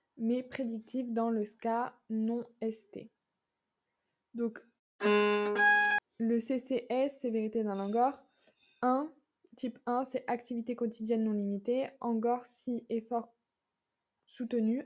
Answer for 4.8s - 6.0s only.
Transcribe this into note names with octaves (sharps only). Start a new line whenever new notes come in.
G#3
G#5